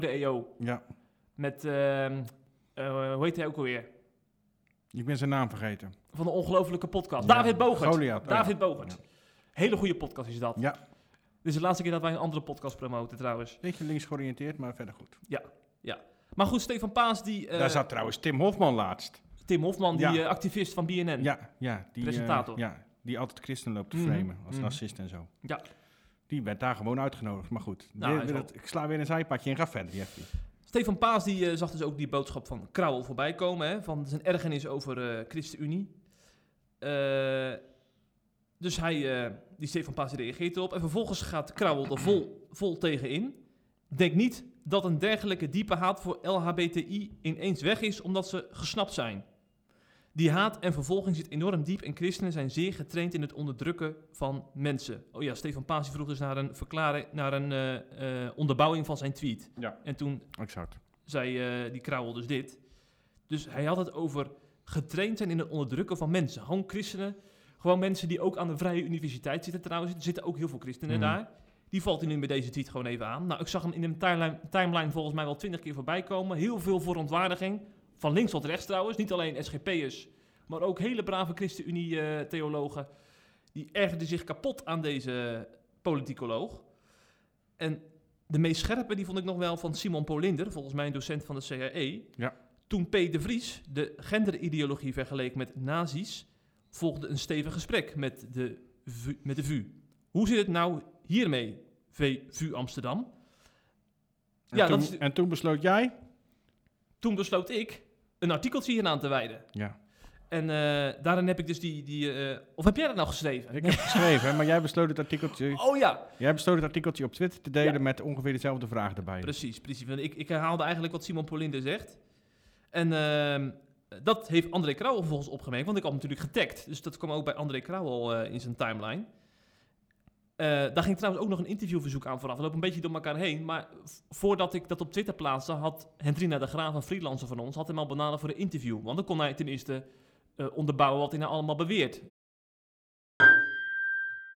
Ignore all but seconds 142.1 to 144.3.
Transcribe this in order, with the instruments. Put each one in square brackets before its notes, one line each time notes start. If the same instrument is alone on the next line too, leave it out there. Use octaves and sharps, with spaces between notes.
[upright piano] G6